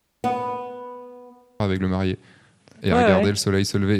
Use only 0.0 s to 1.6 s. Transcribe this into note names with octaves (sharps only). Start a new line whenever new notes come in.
B3